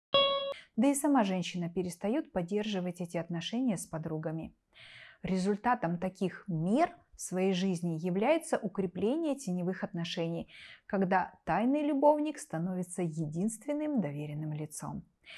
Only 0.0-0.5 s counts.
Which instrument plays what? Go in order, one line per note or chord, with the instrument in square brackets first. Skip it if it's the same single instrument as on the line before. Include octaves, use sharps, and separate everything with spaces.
[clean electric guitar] C#5